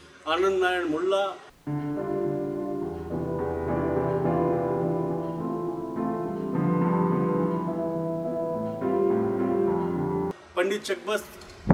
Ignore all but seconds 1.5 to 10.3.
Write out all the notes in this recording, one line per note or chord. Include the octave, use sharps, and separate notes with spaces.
D3
G3 D4 F4
D3
G3 D4 F4
E2
C3 E3 B3 D4
E2
C3 E3 B3 D4
C3
E3 B3 D4 F4
C3
E3 B3 D4 F4
E3
A3 C4 F4
E3
A3 C4 F4
G2
D3 F3 B3
G2
D3 F3 B3
E3
B3 E4
E3
B3 E4
A2
G3 C4 F4
A2
G3 C4 F4
F2
D3 G3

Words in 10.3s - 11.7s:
पंडित चकबस्त